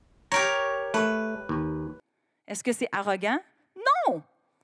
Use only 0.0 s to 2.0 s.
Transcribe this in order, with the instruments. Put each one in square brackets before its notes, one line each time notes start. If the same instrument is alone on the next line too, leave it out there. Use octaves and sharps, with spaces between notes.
[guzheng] G4 A#4 C#5 [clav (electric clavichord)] A#5
[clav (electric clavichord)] A3 [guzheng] B4
[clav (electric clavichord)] D#2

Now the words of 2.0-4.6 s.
Est-ce que c'est arrogant? Non!